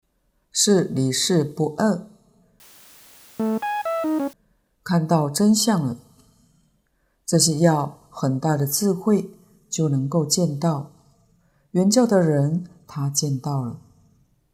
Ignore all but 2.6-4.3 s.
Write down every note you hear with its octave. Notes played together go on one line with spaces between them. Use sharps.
A3
G#5
E5
D#4
C#4